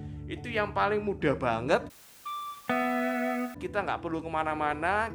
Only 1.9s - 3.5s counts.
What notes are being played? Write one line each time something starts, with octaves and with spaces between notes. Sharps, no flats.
D6
B3 E5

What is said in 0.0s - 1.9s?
Itu yang paling mudah banget.